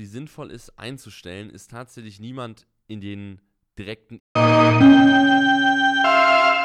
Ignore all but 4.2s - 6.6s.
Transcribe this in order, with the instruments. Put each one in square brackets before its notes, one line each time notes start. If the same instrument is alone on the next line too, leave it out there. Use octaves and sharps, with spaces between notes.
[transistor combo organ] A#2 D#4 D#5
[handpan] C#4 [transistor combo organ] G5
[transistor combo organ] E5 F5 C6